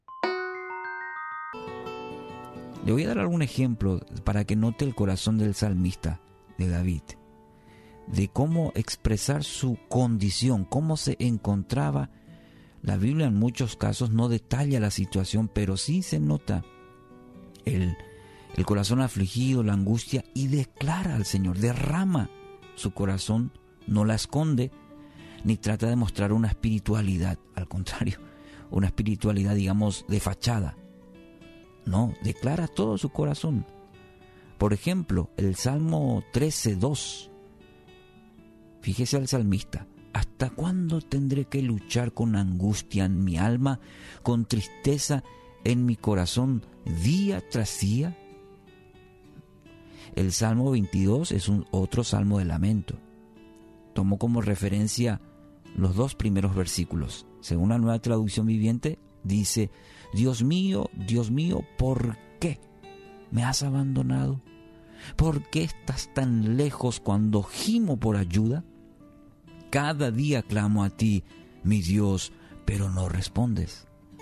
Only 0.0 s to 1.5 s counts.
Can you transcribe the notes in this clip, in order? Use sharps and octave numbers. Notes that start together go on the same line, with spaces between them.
C6
F#4 D#6
F#6
C7
A#5
G6
A#6
D#6
D#6